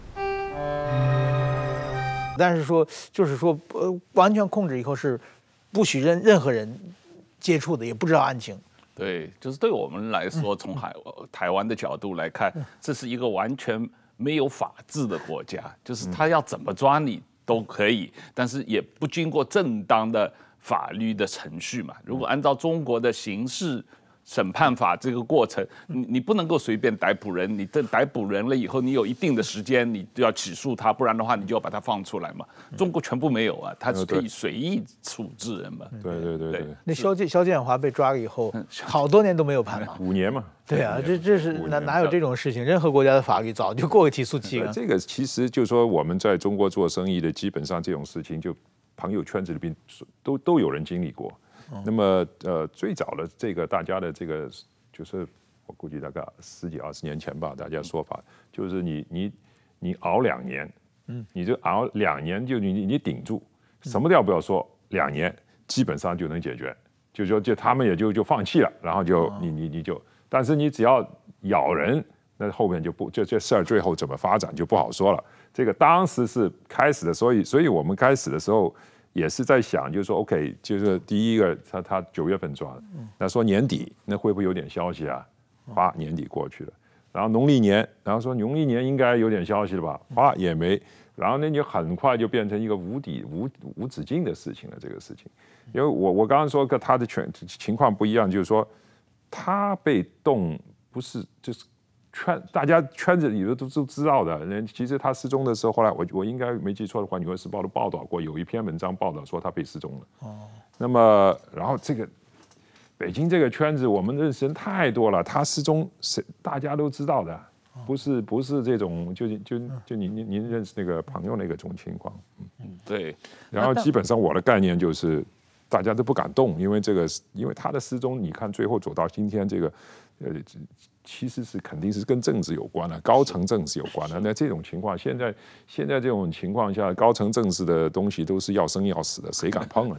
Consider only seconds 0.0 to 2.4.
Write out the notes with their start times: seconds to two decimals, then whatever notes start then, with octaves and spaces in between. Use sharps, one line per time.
0.16 G4
0.54 D3
0.82 C3 D#6 A#6
1.94 G5 D#6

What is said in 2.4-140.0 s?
但是说就是说呃，完全控制以后是不许任任何人。接触的也不知道案情，对，就是对我们来说，从海台湾的角度来看，这是一个完全没有法治的国家，就是他要怎么抓你都可以，但是也不经过正当的法律的程序嘛。如果按照中国的刑事。审判法这个过程，你你不能够随便逮捕人，你这逮捕人了以后，你有一定的时间，你就要起诉他，不然的话，你就要把他放出来嘛。中国全部没有啊，他是可以随意处置人嘛。对对对对。那肖建肖建华被抓了以后，好多年都没有判嘛。五年嘛。对啊，这这是哪哪有这种事情？任何国家的法律早就过个起诉期了。这个其实就是说，我们在中国做生意的，基本上这种事情，就朋友圈子里边都都有人经历过。那么呃，最早的这个大家的这个。就是我估计大概十几二十年前吧，大家说法就是你你你熬两年，嗯，你就熬两年就你你你顶住，什么都要不要说，两年基本上就能解决，就说就他们也就就放弃了，然后就你你你就，但是你只要咬人，那后面就不这这事儿最后怎么发展就不好说了。这个当时是开始的，所以所以我们开始的时候。也是在想，就是说，OK，就是第一个，他他九月份抓的，那说年底，那会不会有点消息啊？哇，年底过去了，然后农历年，然后说农历年应该有点消息了吧？哇，也没，然后那就很快就变成一个无底无无止境的事情了。这个事情，因为我我刚刚说跟他的全情况不一样，就是说他被动不是就是。圈大家圈子里的都都知道的，人其实他失踪的时候，后来我我应该没记错的话，《纽约时报》都报道过，有一篇文章报道说他被失踪了。哦，那么然后这个北京这个圈子，我们认识人太多了，他失踪是大家都知道的，不是不是这种就就就您您您认识那个朋友那个种情况，嗯，对。然后基本上我的概念就是大家都不敢动，因为这个因为他的失踪，你看最后走到今天这个呃。其实是肯定是跟政治有关的，高层政治有关的。那这种情况，现在现在这种情况下，高层政治的东西都是要生要死的，谁敢碰啊？